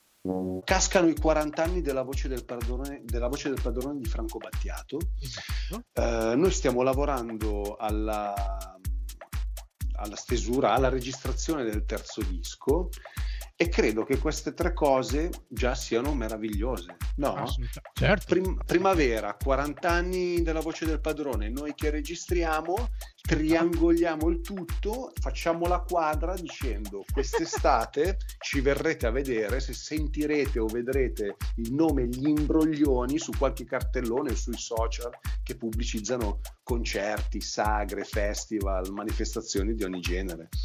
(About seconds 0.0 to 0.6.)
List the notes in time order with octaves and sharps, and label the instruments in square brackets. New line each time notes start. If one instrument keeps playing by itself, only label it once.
[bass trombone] F#2